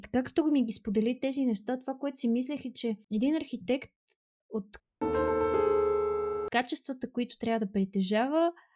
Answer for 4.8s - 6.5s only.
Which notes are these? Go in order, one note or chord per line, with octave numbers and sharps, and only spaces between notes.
D#2 D#3 A4
C5
A4
A4
G#4